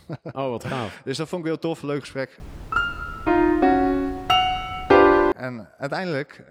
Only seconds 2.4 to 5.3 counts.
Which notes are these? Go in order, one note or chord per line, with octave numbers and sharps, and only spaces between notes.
E6 F6
D#4 F4
C#4 F#4
F#5 E6 F7
D4 F4 G4 B4 C5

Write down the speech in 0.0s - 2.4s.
Oh, wat gaaf. dus dat vond ik heel tof, leuk gesprek.